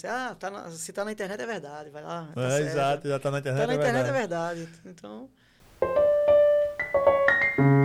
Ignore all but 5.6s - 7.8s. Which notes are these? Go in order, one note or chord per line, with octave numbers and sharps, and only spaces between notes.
C5
D5
D5
B6
C#5
C#5
A#6
C7
C#3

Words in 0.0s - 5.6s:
Ah, tá na, se tá na internet é verdade, vai lá. Tá é, exato, já tá na internet. Tá na é internet verdade. é verdade. Então,